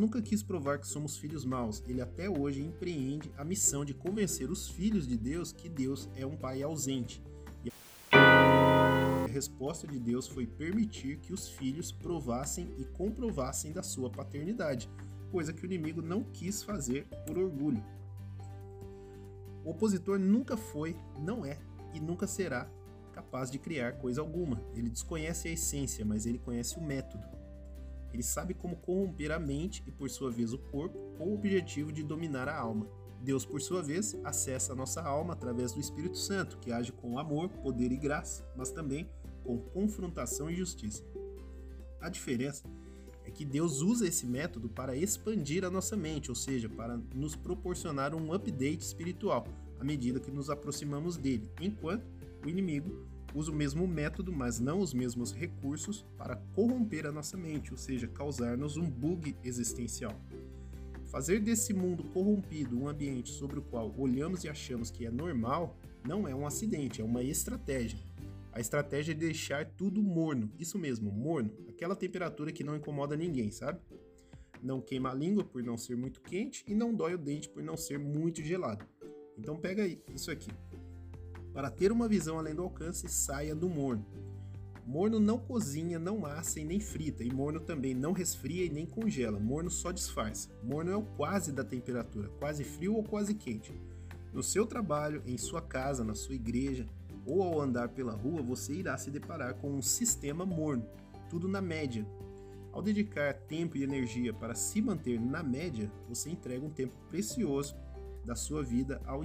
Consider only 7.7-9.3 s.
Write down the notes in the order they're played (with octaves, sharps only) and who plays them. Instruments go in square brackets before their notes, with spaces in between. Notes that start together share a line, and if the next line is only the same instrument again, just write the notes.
[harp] F2 D6 F#6 [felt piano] C#3 G#4 D7 [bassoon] D#4 [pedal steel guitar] B4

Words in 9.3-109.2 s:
a resposta de Deus foi permitir que os filhos provassem e comprovassem da sua paternidade, coisa que o inimigo não quis fazer por orgulho. O opositor nunca foi, não é e nunca será capaz de criar coisa alguma. Ele desconhece a essência, mas ele conhece o método. Ele sabe como corromper a mente e, por sua vez, o corpo, com o objetivo de dominar a alma. Deus, por sua vez, acessa a nossa alma através do Espírito Santo, que age com amor, poder e graça, mas também com confrontação e justiça. A diferença é que Deus usa esse método para expandir a nossa mente, ou seja, para nos proporcionar um update espiritual à medida que nos aproximamos dele, enquanto o inimigo usa o mesmo método, mas não os mesmos recursos, para corromper a nossa mente, ou seja, causar-nos um bug existencial. Fazer desse mundo corrompido um ambiente sobre o qual olhamos e achamos que é normal não é um acidente, é uma estratégia. A estratégia é deixar tudo morno, isso mesmo, morno, aquela temperatura que não incomoda ninguém, sabe? Não queima a língua por não ser muito quente e não dói o dente por não ser muito gelado. Então pega aí, isso aqui. Para ter uma visão além do alcance, saia do morno. Morno não cozinha, não assa e nem frita, e morno também não resfria e nem congela. Morno só disfarça. Morno é o quase da temperatura, quase frio ou quase quente. No seu trabalho, em sua casa, na sua igreja ou ao andar pela rua, você irá se deparar com um sistema morno, tudo na média. Ao dedicar tempo e energia para se manter na média, você entrega um tempo precioso da sua vida ao